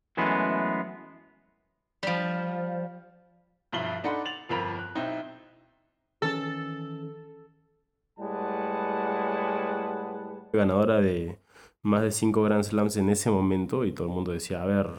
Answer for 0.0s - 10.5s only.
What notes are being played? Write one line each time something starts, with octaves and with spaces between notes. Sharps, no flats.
F#2 E3 G#3 A3 B3
F3 G3
B1 G2 F3 E4 F#7 G7
D4 D#4 A4 F#5 B5 C6
A6 F7 F#7
G1 F2 F3 A#4 B5 F7
F#6
B1 C4 D#4 E4
D#3 E3 C#4 A4
A2 G3 G#3 B4 F#5 A5